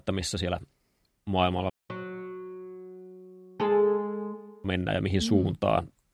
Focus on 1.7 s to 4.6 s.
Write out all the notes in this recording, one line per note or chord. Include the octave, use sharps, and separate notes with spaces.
F#3
G#3 G#4 A4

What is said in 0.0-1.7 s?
että missä siellä maailmalla